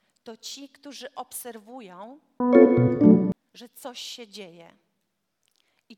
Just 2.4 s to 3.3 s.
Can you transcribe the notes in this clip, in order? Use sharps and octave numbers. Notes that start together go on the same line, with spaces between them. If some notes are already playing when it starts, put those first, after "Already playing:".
Already playing: B3
C4 F4 A4 C#5
B2
F#3 A3 D4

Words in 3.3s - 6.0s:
że coś się dzieje. I